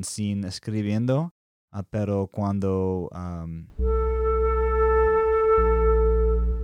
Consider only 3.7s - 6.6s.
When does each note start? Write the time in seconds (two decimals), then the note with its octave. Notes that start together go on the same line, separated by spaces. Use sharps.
3.79 B1 A4
5.57 A#1